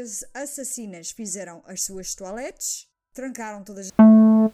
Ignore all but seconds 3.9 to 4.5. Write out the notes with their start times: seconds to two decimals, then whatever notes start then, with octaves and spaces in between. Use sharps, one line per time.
3.99 A3